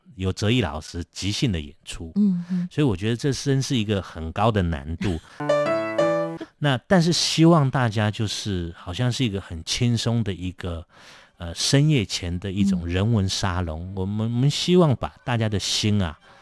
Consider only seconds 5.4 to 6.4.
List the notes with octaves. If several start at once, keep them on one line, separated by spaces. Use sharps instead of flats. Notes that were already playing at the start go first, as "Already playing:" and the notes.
Already playing: D3
D5
A2 E5
E3 D5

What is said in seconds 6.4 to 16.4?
那但是希望大家就是好像是一个很轻松的一个呃深夜前的一种人文沙龙。我们我们希望把大家的心啊，